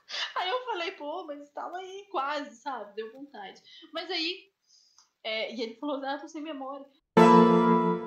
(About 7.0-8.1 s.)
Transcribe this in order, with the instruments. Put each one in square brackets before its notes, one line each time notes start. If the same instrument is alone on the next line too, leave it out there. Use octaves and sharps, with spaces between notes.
[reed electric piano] F3 A4 [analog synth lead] A#3 [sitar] B4 E5